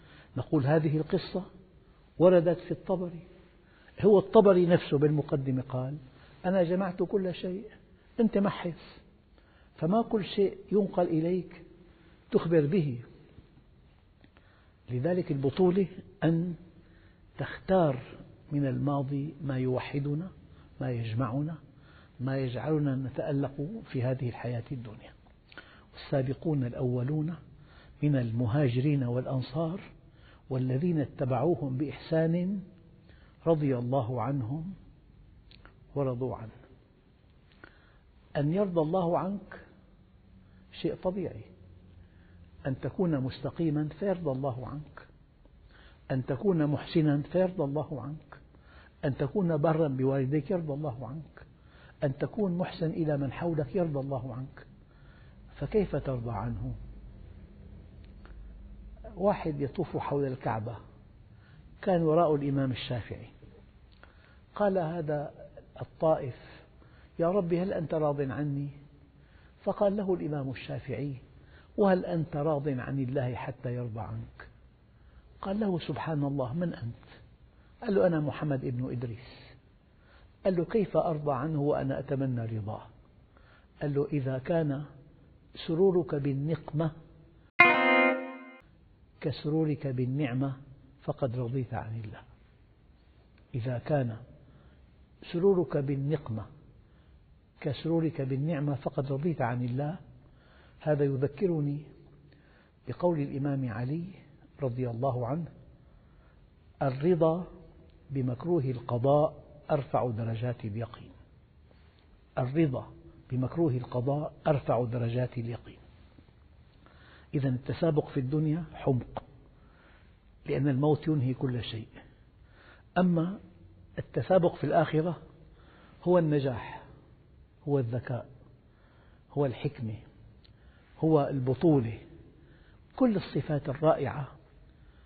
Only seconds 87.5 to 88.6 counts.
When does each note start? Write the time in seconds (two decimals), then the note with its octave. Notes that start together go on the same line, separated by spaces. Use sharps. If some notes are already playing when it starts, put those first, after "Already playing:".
87.60 F4
87.65 B3
87.69 D#4
87.74 C4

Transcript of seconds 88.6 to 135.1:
كسرورك بالنعمة فقد رضيت عن الله. إذا كان سرورك بالنقمة كسرورك بالنعمة فقد رضيت عن الله هذا يذكرني بقول الإمام علي رضي الله عنه الرضا بمكروه القضاء أرفع درجات اليقين. الرضا بمكروه القضاء أرفع درجات اليقين. إذا التسابق في الدنيا حمق لأن الموت ينهي كل شيء. أما التسابق في الآخرة هو النجاح هو الذكاء هو الحكمة هو البطولة. كل الصفات الرائعة